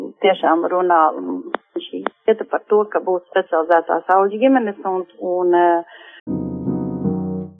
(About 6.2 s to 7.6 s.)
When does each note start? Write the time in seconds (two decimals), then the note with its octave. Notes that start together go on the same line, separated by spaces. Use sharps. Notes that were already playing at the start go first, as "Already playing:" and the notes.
6.27 F2 C#3 F#3 B3 D#4
6.65 F2 C#3 F#3 B3 D#4
7.03 F#2 D#3 F#3